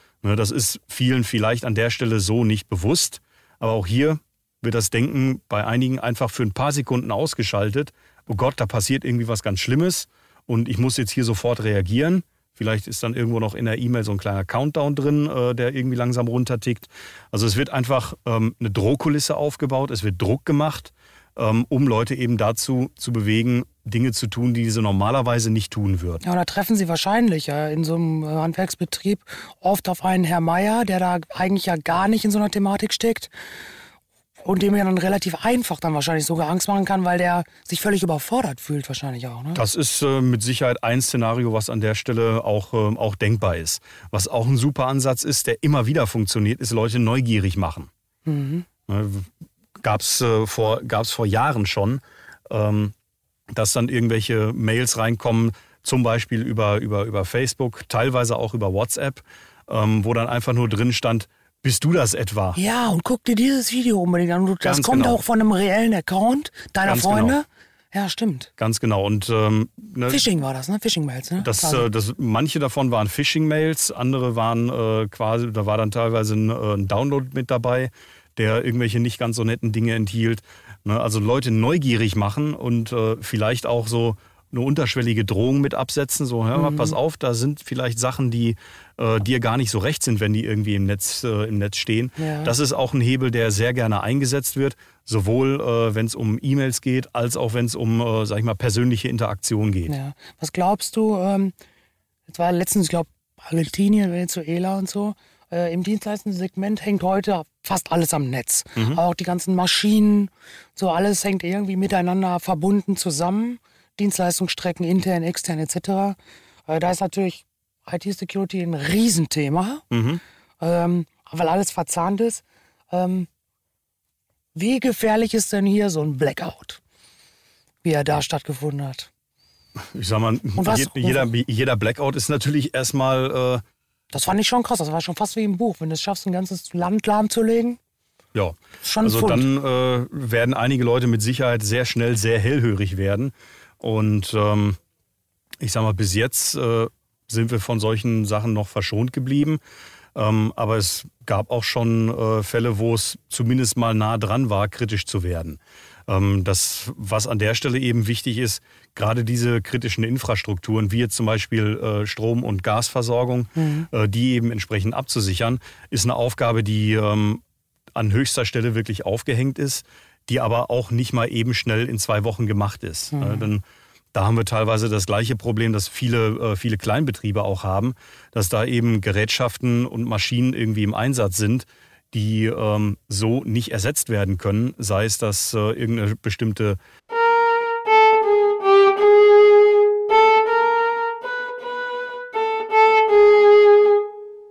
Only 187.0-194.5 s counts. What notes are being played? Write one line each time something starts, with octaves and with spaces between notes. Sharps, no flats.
A#4
A4
G#4
G4
G#4
A4
A#4
B4
B4
A4
A4
G#4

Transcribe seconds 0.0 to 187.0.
Ne, das ist vielen vielleicht an der Stelle so nicht bewusst, aber auch hier wird das Denken bei einigen einfach für ein paar Sekunden ausgeschaltet. Oh Gott, da passiert irgendwie was ganz Schlimmes und ich muss jetzt hier sofort reagieren. Vielleicht ist dann irgendwo noch in der E-Mail so ein kleiner Countdown drin, äh, der irgendwie langsam runtertickt. Also es wird einfach ähm, eine Drohkulisse aufgebaut, es wird Druck gemacht, um Leute eben dazu zu bewegen, Dinge zu tun, die sie normalerweise nicht tun würden. Ja, da treffen Sie wahrscheinlich ja in so einem äh, Handwerksbetrieb oft auf einen Herr Meier, der da eigentlich ja gar nicht in so einer Thematik steckt und dem ja dann relativ einfach dann wahrscheinlich sogar Angst machen kann, weil der sich völlig überfordert fühlt wahrscheinlich auch. Ne? Das ist äh, mit Sicherheit ein Szenario, was an der Stelle auch, äh, auch denkbar ist. Was auch ein super Ansatz ist, der immer wieder funktioniert, ist Leute neugierig machen. Mhm. Ne, gab's äh, vor gab's vor Jahren schon, ähm, dass dann irgendwelche Mails reinkommen, zum Beispiel über über über Facebook, teilweise auch über WhatsApp, ähm, wo dann einfach nur drin stand, bist du das etwa? Ja, und guck dir dieses Video unbedingt an. Das Ganz kommt genau. auch von einem reellen Account deiner Ganz Freunde. Genau. Ja, stimmt. Ganz genau. Und ähm, ne, Phishing war das, ne? Phishing-Mails, ne? Das, äh, das, manche davon waren Phishing-Mails, andere waren äh, quasi, da war dann teilweise ein, äh, ein, Download mit dabei, der irgendwelche nicht ganz so netten Dinge enthielt. Ne? Also Leute neugierig machen und äh, vielleicht auch so eine unterschwellige Drohung mit absetzen. So, hör mal, mhm. pass auf, da sind vielleicht Sachen, die äh, dir gar nicht so recht sind, wenn die irgendwie im Netz, äh, im Netz stehen. Ja. Das ist auch ein Hebel, der sehr gerne eingesetzt wird, sowohl äh, wenn es um E-Mails geht, als auch wenn es um, äh, sag ich mal, persönliche Interaktion geht. Ja. Was glaubst du, ähm, jetzt war letztens, ich glaube, Argentinien, Venezuela und so, äh, im Dienstleistungssegment hängt heute fast alles am Netz. Mhm. Auch die ganzen Maschinen, so alles hängt irgendwie miteinander verbunden zusammen. Dienstleistungsstrecken, intern, extern etc. Äh, da ist natürlich IT-Security ein Riesenthema, mhm. ähm, weil alles verzahnt ist. Ähm, wie gefährlich ist denn hier so ein Blackout, wie er da stattgefunden hat? Ich sag mal, jeder, jeder Blackout ist natürlich erstmal. Äh das fand ich schon krass. Das war schon fast wie im Buch. Wenn du es schaffst, ein ganzes Land lahmzulegen. Ja, schon also dann äh, werden einige Leute mit Sicherheit sehr schnell sehr hellhörig werden und ähm, ich sag mal, bis jetzt äh, sind wir von solchen Sachen noch verschont geblieben. Ähm, aber es gab auch schon äh, Fälle, wo es zumindest mal nah dran war, kritisch zu werden. Ähm, das, was an der Stelle eben wichtig ist, gerade diese kritischen Infrastrukturen, wie jetzt zum Beispiel äh, Strom- und Gasversorgung, mhm. äh, die eben entsprechend abzusichern, ist eine Aufgabe, die ähm, an höchster Stelle wirklich aufgehängt ist die aber auch nicht mal eben schnell in zwei Wochen gemacht ist. Mhm. Denn da haben wir teilweise das gleiche Problem, das viele, äh, viele Kleinbetriebe auch haben, dass da eben Gerätschaften und Maschinen irgendwie im Einsatz sind, die ähm, so nicht ersetzt werden können. Sei es, dass äh, irgendeine bestimmte